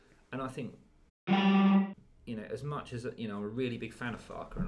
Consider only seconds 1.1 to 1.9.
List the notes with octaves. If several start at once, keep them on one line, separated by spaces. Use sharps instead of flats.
F#3 G3 G5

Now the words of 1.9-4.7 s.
you know, as much as you know, I'm a really big fan of Farke and